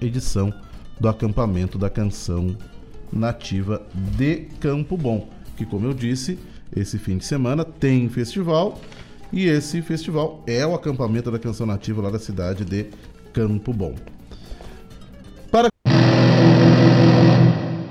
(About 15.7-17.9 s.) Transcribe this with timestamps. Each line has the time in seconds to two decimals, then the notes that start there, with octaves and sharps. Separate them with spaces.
15.86 B1 E3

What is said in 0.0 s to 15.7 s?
edição do acampamento da canção nativa de Campo Bom. Que, como eu disse, esse fim de semana tem festival e esse festival é o acampamento da canção nativa lá da cidade de Campo Bom. Para